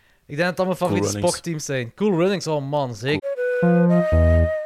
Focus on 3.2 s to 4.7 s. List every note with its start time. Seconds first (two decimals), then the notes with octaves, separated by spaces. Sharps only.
3.23 C#5
3.37 B4
3.62 F3
3.89 D#5
4.12 E2